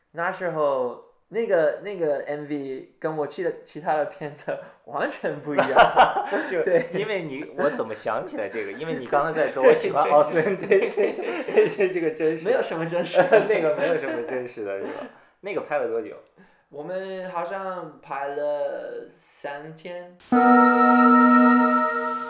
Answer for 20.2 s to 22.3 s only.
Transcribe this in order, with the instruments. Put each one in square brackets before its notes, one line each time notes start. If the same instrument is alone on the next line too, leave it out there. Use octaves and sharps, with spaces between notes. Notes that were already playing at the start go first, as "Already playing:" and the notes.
[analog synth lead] B3 [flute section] A#4 D#5 E6